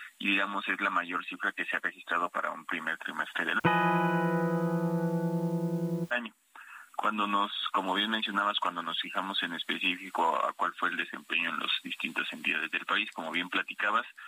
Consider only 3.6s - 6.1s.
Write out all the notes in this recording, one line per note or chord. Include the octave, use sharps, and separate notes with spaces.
E3 F3 B4 D#5 G#5